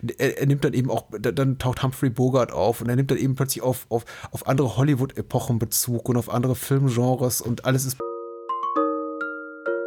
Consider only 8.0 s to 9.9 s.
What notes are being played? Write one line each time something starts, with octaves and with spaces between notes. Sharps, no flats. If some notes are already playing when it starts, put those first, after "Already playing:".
Already playing: F4 A#4 C#5 D#6
C6
C#6
D#4 A#4 C#5 D#6
F6
F4 A#4 C#5 F6